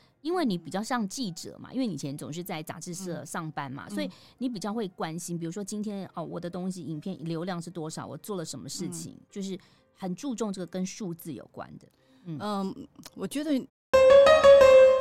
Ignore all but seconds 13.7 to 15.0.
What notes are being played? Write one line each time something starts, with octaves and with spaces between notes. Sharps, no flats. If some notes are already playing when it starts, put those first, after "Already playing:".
C5
C#5
D#5
C#5
C5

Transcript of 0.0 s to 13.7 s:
因为你比较像记者嘛，因为你以前总是在杂志社上班嘛，嗯、所以你比较会关心，比如说今天哦，我的东西影片流量是多少，我做了什么事情，嗯、就是很注重这个跟数字有关的。嗯，嗯，我觉得